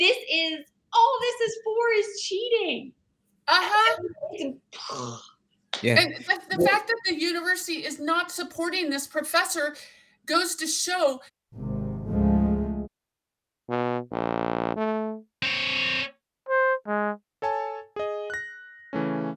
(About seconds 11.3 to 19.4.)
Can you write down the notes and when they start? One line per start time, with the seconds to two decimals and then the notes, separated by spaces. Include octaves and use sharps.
11.54 G#1 C3
12.07 C#2 G#2 F3 G#3 A3
13.70 B2
14.11 A#1
14.76 A3
15.43 C4 C#5
16.49 C5
16.87 G#3
17.42 A4 C#5 G#5 A5
17.96 G#4 D#5
18.30 F#6 A#6
18.93 C#3 E3 A3 C#4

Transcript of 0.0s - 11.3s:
this is all this is for is cheating. Uh-huh. Yeah. And the, the fact that the university is not supporting this professor goes to show